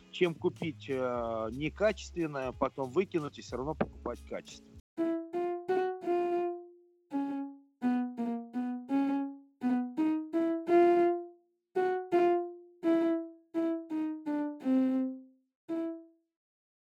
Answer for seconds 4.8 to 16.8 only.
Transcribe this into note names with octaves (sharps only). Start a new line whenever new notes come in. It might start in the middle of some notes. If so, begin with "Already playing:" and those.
E4
F4
F#4
F4
C#4
B3
A#3
B3
C#4
B3
D#4
E4
F4
F#4
F4
E4
E4
D#4
D4
C4
E4